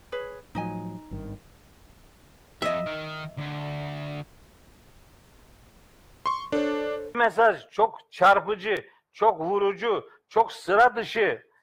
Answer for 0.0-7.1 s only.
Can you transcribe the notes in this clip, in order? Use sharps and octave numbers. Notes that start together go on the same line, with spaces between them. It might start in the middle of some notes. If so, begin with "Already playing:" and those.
G#4 B4 C#5
A2 F3 F#3 D#4 D#5 G#5
G#1 G2 D#3
F2 D#5 E5
D#3
D2
C6 C#6
D4 A4 C5 C#5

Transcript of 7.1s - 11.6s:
mesaj çok çarpıcı, çok vurucu, çok sıra dışı